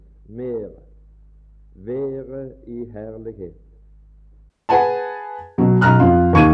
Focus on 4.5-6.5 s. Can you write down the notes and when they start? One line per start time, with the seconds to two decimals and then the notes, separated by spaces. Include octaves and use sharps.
4.69 G#4 B4 F#5 G#5 A5
5.58 B2 F#3
5.81 B1 A#5 F6 F#6
6.00 F2 F4
6.33 D#2 G4 C#6 G#6 D#7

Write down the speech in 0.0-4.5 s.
mer være i herlighet?